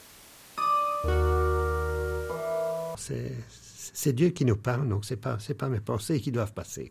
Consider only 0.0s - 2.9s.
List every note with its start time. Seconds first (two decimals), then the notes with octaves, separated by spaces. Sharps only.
0.58 D5 D#6
1.04 D#2 F#4 A#4
2.29 E3